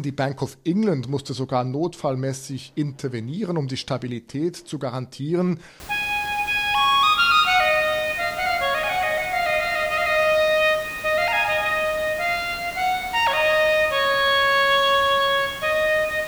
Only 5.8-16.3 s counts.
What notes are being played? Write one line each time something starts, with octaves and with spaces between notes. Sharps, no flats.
G#5
G#5
C#6
D#6
F6
D#6
F#5
D#5
F5
F#5
F5
C#5
D#5
G#5
F#5
D#5
F#5
F5
D#5
F5
D#5
D#5
F5
D#5
D#5
F5
A#5
G#5
D#5
D#5
F5
F#5
A#5
C#5
D#5
C#5
D#5
D#5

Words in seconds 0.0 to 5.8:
Die Bank of England musste sogar notfallmäßig intervenieren, um die Stabilität zu garantieren.